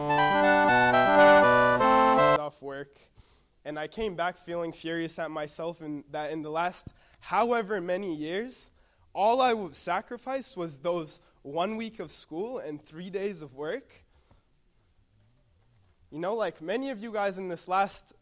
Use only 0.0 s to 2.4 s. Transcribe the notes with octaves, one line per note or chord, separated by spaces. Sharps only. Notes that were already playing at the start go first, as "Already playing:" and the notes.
Already playing: D3
A5
G5 B5
G3 D4
F#5 A5
B2 F#5 A5
E5 G5
G3 D4
D5 F#5
B2 B4 D5
A3 C4 A4 C5
D3 C5 E5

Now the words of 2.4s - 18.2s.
off work. And I came back feeling furious at myself and that in the last however many years all I sacrificed was those one week of school and 3 days of work. You know, like many of you guys in this last